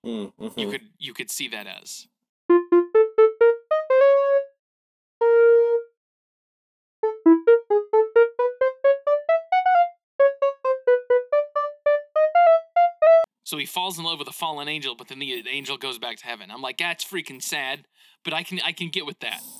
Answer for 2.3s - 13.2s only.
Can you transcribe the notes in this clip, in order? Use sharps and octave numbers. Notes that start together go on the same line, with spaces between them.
F4
F4
A4
A4
A#4
D#5
C5
C#5
A#4
A4
E4
A#4
G#4
A4
A#4
B4
C5
C#5
D5
E5
F#5
F#5
F5
C#5
C#5
C5
B4
B4
D5
D5
D5
D#5
F5
E5
F5
D#5
E5